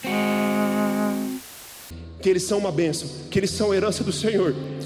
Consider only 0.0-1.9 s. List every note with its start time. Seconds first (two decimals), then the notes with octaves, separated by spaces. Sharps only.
0.04 G#3 C4 F#4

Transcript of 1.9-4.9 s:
que eles são uma bênção, que eles são herança do Senhor,